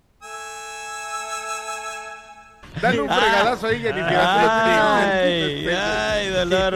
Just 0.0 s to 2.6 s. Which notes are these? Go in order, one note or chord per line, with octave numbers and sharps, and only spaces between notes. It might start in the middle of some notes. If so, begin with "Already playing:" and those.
A3 G#5 E6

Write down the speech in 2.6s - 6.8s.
Dale un fregadazo ahí, Jennifer. Ay, ay, dolor.